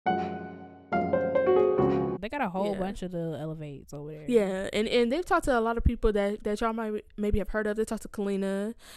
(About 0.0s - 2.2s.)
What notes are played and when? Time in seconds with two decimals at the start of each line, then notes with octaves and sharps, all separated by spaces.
0.06 F#2 F3 G#3 F#5
0.92 F#2 F3 G#3 F5
1.13 C5
1.35 C5
1.46 F#4
1.56 G#4
1.78 C#2 C#3 F3 C4 F#4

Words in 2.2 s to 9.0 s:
They got a whole Yeah. bunch of the elevates over there. Yeah, and, and they've talked to a lot of people that, that y'all might maybe have heard of. They talked to Kalena,